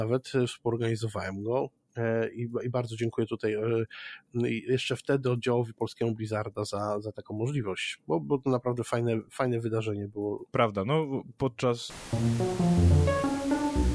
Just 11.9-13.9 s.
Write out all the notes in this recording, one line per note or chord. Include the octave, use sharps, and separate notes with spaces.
A#2
F#3
F3
F2
D3
C#5
C#4
D4
B1